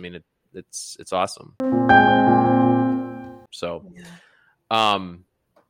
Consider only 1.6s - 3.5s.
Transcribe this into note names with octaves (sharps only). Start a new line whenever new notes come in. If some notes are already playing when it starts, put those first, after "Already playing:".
Already playing: C4
A#2
G#3 G5 G6
C4
A#2
C4
A#2